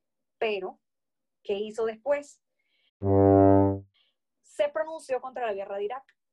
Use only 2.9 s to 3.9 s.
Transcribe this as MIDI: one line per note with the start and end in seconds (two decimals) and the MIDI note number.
3.04 3.72 43